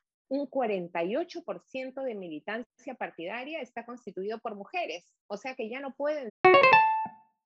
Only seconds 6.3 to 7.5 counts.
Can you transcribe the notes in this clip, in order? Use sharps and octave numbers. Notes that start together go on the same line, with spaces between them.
F#4
C#5
C5
A5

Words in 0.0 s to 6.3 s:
un 48% de militancia partidaria está constituido por mujeres, o sea que ya no pueden